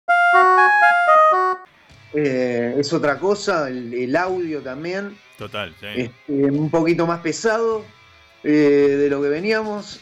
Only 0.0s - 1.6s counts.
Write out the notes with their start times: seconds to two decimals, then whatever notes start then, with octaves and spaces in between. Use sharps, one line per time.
0.09 F5
0.34 F#4
0.57 G#5
0.82 F5
1.07 D#5
1.32 F#4